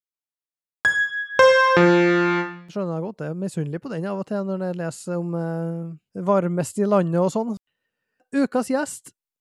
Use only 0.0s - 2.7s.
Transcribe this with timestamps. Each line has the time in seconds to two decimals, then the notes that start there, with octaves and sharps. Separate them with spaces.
0.85 G#6
1.39 C5
1.77 F3